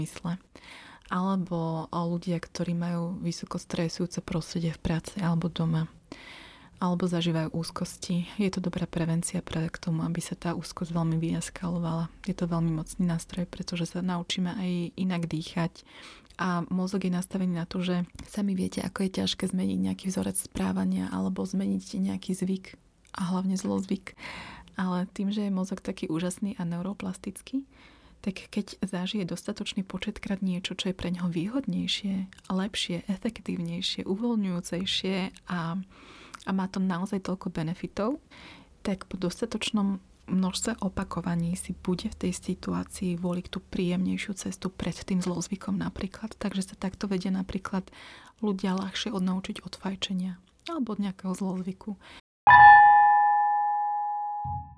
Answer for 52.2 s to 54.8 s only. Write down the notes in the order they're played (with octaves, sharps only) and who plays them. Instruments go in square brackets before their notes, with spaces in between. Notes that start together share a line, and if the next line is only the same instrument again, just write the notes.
[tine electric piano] G#5 B5 A6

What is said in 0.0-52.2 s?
mysle alebo ľudia, ktorí majú vysoko stresujúce prostredie v práci alebo doma alebo zažívajú úzkosti. Je to dobrá prevencia práve k tomu, aby sa tá úzkosť veľmi vyaskalovala. Je to veľmi mocný nástroj, pretože sa naučíme aj inak dýchať a mozog je nastavený na to, že sami viete, ako je ťažké zmeniť nejaký vzorec správania alebo zmeniť nejaký zvyk a hlavne zlozvyk. Ale tým, že je mozog taký úžasný a neuroplastický, tak keď zažije dostatočný početkrát niečo, čo je pre neho výhodnejšie, lepšie, efektívnejšie, uvoľňujúcejšie a, a má to naozaj toľko benefitov, tak po dostatočnom množstve opakovaní si bude v tej situácii voliť tú príjemnejšiu cestu pred tým zlozvykom napríklad. Takže sa takto vedia napríklad ľudia ľahšie odnaučiť od fajčenia alebo od nejakého zlozvyku.